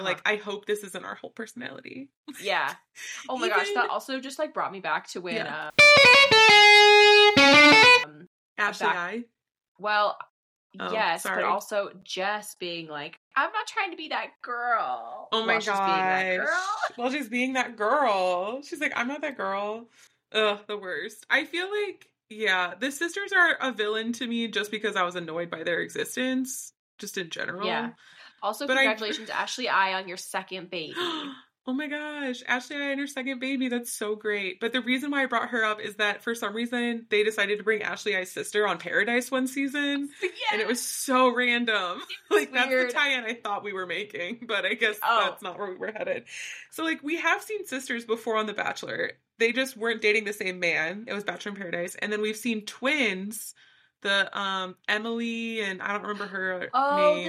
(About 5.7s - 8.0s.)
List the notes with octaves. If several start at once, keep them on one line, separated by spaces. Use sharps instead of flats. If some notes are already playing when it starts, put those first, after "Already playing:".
D5
C#5
B4
C#5
A4
G#4
C#4
D4
A4
B4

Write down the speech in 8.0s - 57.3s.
um Ashley back- I. well Oh, yes, sorry. but also just being like, I'm not trying to be that girl. Oh my while she's being that gosh. girl. Well, she's being that girl. She's like, I'm not that girl. Ugh, the worst. I feel like, yeah, the sisters are a villain to me just because I was annoyed by their existence, just in general. Yeah. Also, But I- congratulations, Ashley I, on your second baby. oh my gosh, Ashley and her second baby. That's so great. But the reason why I brought her up is that for some reason they decided to bring Ashley I's sister on Paradise one season. yeah. And it was so random. like that's the tie-in I thought we were making, but I guess Oh. that's not where we were headed. So like we have seen sisters before on The Bachelor. They just weren't dating the same man. It was Bachelor in Paradise. And then we've seen twins, the um Emily and I don't remember her Oh, name.